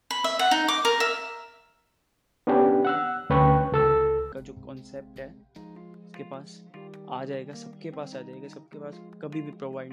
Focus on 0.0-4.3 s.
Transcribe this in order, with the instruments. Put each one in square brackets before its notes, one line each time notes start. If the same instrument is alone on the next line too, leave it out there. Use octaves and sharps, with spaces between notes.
[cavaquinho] B5
E5
F#5
D#4
D6
A#4
E5
[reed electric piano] B3 C#4 D4 G4
F#5 E6 F#6
D2 C#4 B4 G5 C#6 F#6
C#2 A4 E6